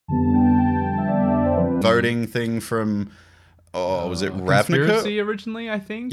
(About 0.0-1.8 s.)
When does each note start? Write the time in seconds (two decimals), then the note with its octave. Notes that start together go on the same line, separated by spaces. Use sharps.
0.08 F2 D3 G3 B3 A5
0.34 G5
0.47 A5
0.58 G5
0.83 A5
0.98 E5
1.07 D5
1.33 D5
1.46 C5
1.57 F3 C4 B4